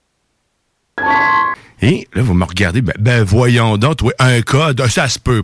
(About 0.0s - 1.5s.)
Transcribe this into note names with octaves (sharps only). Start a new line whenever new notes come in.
A5 C6 C#6 G#6 B6